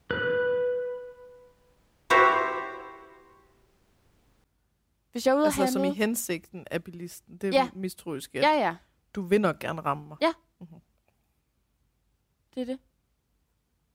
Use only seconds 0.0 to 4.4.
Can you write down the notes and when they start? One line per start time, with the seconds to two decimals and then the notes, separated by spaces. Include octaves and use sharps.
0.11 B4 F#6
2.10 E4 F#4 G4 C5 C#5 E5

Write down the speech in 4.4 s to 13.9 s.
Hvis jeg er ude Altså at som i handle... hensigten af bilisten, det er Ja. ja. mistroisk, Ja, ja, du vil nok gerne ramme mig. Ja. Mm-hmm. det er det.